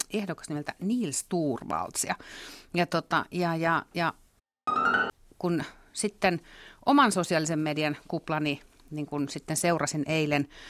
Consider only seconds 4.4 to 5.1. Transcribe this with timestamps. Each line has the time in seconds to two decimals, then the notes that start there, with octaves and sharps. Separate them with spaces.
4.67 D#6
4.76 E6
4.85 F6
4.94 F#6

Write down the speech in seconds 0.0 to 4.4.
ehdokas nimeltä Niels Turvaldsia. Ja, tota, ja, ja, ja